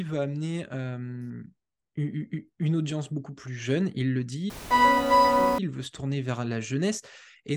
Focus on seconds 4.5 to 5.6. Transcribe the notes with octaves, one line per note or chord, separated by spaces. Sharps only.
B3 B5
C#4
B3
C#4 B5
B3
F#3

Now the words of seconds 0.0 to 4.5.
veut amener une audience beaucoup plus jeune, il le dit,